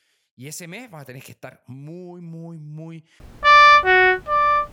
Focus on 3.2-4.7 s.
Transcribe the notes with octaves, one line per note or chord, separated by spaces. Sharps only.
D5
F#4
D5